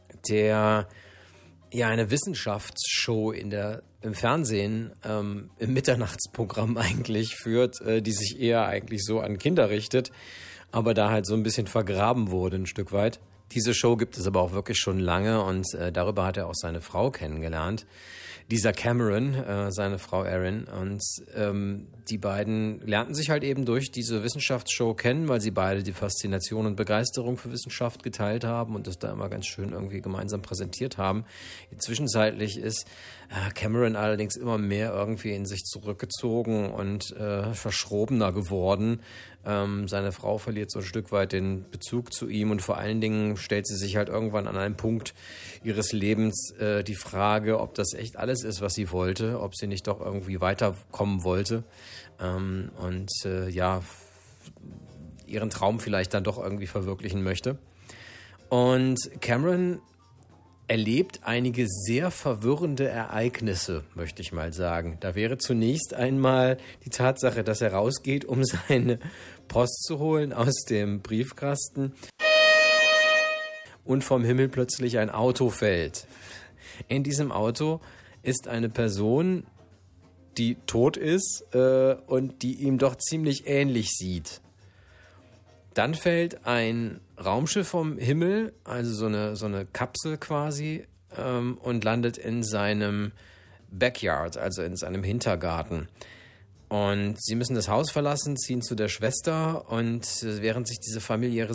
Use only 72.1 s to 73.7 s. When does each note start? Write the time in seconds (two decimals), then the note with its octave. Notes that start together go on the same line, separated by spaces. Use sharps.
72.23 D#5